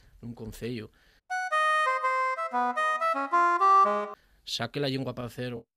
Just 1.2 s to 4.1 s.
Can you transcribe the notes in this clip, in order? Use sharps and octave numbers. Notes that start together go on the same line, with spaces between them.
F#5
D#5
C5
C5
E5
B3
D#5
E5
C#4
F4
G4
G#3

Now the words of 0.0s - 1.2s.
en un concello